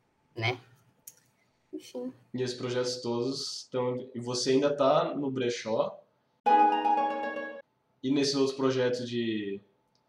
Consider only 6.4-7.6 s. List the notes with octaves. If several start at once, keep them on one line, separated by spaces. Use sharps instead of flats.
D#4 G#4 B4 G#5
G#5
A#5
G#5
C#5
C#5
C#5
C#5